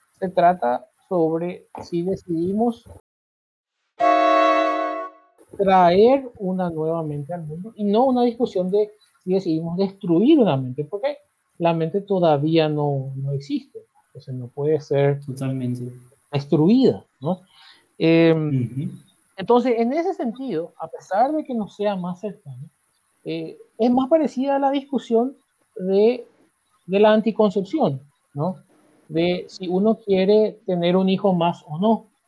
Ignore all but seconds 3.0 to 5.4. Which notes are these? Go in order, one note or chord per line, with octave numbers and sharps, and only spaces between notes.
D#4 F#4 A#4 C#5 E5 F5 C#6